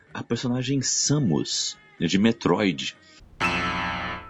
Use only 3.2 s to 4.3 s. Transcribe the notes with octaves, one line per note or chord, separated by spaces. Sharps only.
B1 F2 E6 D#7 E7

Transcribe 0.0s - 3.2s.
a personagem Samus, né, de Metroid,